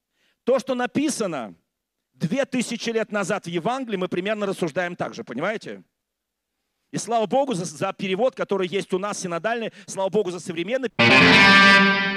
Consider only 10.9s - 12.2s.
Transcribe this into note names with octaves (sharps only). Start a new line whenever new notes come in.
A#2
C3
F2
G3